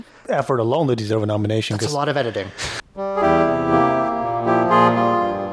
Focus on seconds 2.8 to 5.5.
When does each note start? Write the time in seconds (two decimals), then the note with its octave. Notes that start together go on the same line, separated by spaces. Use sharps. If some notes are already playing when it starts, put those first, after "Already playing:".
2.97 G3
3.16 G#4
3.22 E2 E4 G4
3.47 C3
3.71 A#3
3.96 A#3
4.21 A#2
4.46 F3 E4 G4
4.70 A#2 F4 G#4
4.96 G3 F4
5.20 G2